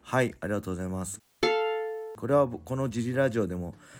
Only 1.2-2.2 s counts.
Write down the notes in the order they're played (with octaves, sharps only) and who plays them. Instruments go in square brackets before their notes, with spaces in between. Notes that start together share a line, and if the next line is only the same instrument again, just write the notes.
[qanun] A4 F5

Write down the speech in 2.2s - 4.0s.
これはこのジリラジオでも